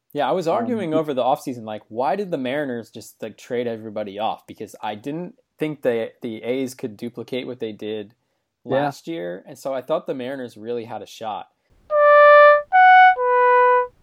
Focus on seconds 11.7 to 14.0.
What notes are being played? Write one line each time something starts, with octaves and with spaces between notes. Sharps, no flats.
D5
F#5
B4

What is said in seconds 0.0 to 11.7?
Yeah, I was arguing um, over the offseason, like why did the Mariners just like trade everybody off? Because I didn't think the the A's could duplicate what they did last yeah. year, and so I thought the Mariners really had a shot.